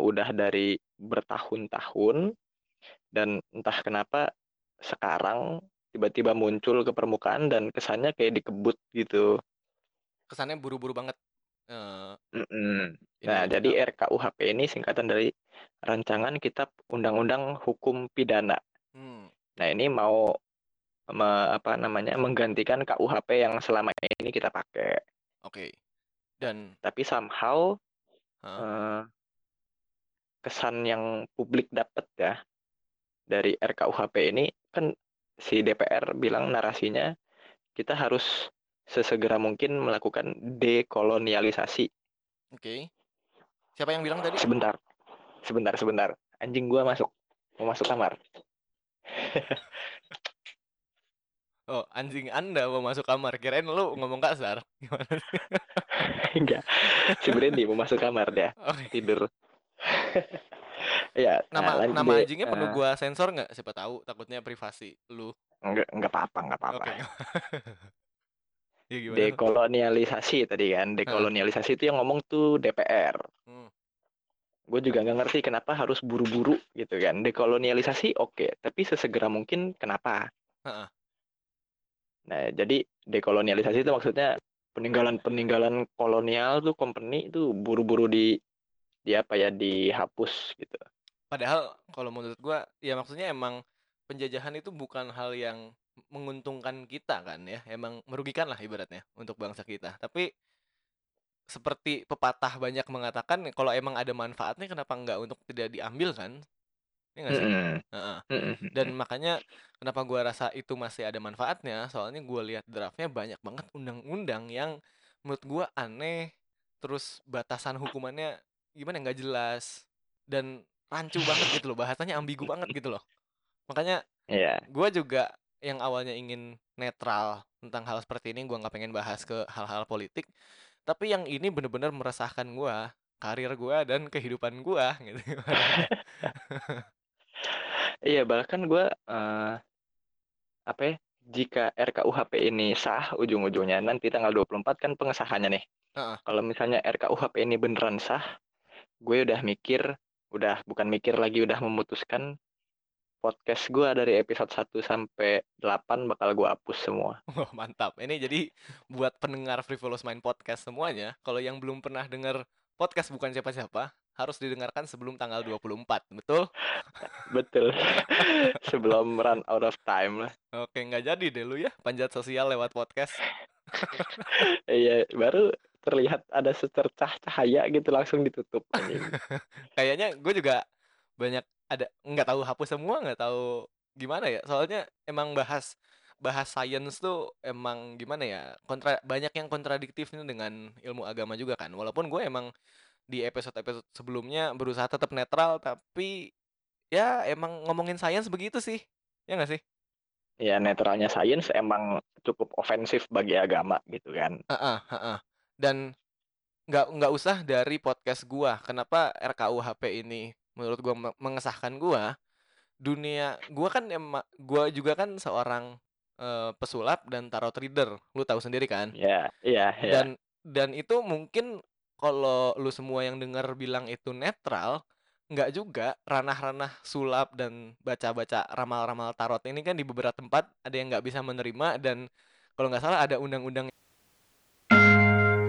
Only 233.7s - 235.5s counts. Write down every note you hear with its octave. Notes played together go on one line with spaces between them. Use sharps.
G#2 F5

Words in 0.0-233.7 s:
udah dari bertahun-tahun dan entah kenapa sekarang tiba-tiba muncul ke permukaan dan kesannya kayak dikebut gitu. Kesannya buru-buru banget. Ini Nah, kita- jadi RKUHP ini singkatan dari Rancangan Kitab Undang-Undang Hukum Pidana. Hmm. Nah, ini mau me- apa namanya menggantikan KUHP yang selama ini kita pakai. Oke. Dan Tapi somehow Hah? eh, kesan yang publik dapat ya dari RKUHP ini kan si DPR bilang narasinya kita harus sesegera mungkin melakukan dekolonialisasi. oke. Siapa yang bilang tadi? Sebentar, sebentar, sebentar. Anjing gua masuk, mau masuk kamar. Oh, anjing Anda mau masuk kamar. Kirain lu ngomong kasar. Gimana? Enggak, si Brandy mau masuk kamar dia Oke. tidur. ya, nah, Nama lanjut nama anjingnya perlu Eh, gua sensor nggak? Siapa tahu takutnya privasi lu. enggak, enggak apa-apa, enggak apa-apa. Oke. Ya gimana? Dekolonialisasi tadi kan, dekolonialisasi itu yang ngomong tuh DPR. Hmm. Gue juga nggak ngerti kenapa harus buru-buru gitu kan. Dekolonialisasi oke, tapi sesegera mungkin kenapa? Heeh. Nah, jadi dekolonialisasi itu maksudnya peninggalan-peninggalan kolonial tuh company itu buru-buru di dia apa ya dihapus gitu. Padahal kalau menurut gua ya maksudnya emang penjajahan itu bukan hal yang menguntungkan kita kan ya, emang merugikan lah ibaratnya untuk bangsa kita. Tapi seperti pepatah banyak mengatakan kalau emang ada manfaatnya kenapa nggak untuk tidak diambil kan? Iya nggak sih? Heeh. Mm-mm. Dan makanya kenapa gua rasa itu masih ada manfaatnya, soalnya gua lihat draftnya banyak banget undang-undang yang menurut gua aneh, terus batasan hukumannya gimana nggak jelas dan rancu banget gitu loh, bahasanya ambigu banget gitu loh. Makanya Iya. gua juga yang awalnya ingin netral tentang hal seperti ini, gua nggak pengen bahas ke hal-hal politik, tapi yang ini bener-bener meresahkan gua, karir gua dan kehidupan gua gitu. Iya, bahkan gue eh apa ya? Jika RKUHP ini sah ujung-ujungnya nanti tanggal 24 kan pengesahannya nih. Heeh. Kalau misalnya RKUHP ini beneran sah, gue udah mikir, udah bukan mikir lagi udah memutuskan podcast gue dari episode 1 sampai 8 bakal gue hapus semua. Wah, mantap. Ini jadi buat pendengar Frivolous Mind Podcast semuanya, kalau yang belum pernah dengar podcast bukan siapa-siapa, harus didengarkan sebelum tanggal 24, betul? Betul. Sebelum run out of time lah. Oke, nggak jadi deh lu ya, panjat sosial lewat podcast. Iya, baru terlihat ada secercah cahaya gitu langsung ditutup. Kayaknya gue juga banyak ada nggak tahu hapus semua, nggak tahu gimana ya. Soalnya emang bahas bahas science tuh emang gimana ya kontra banyak yang kontradiktif nih dengan ilmu agama juga kan. Walaupun gue emang di episode-episode sebelumnya berusaha tetap netral, tapi ya emang ngomongin science begitu sih, ya nggak sih? Ya netralnya sains emang cukup ofensif bagi agama gitu kan. Heeh, heeh. Dan nggak nggak usah dari podcast gua. Kenapa RKUHP ini menurut gua me- mengesahkan gua? Dunia gua kan emang gua juga kan seorang eh, pesulap dan tarot reader. Lu tahu sendiri kan? Ya, iya, iya. Dan dan itu mungkin kalau lu semua yang dengar bilang itu netral, nggak juga ranah-ranah sulap dan baca-baca ramal-ramal tarot ini kan di beberapa tempat ada yang nggak bisa menerima dan kalau nggak salah ada undang-undang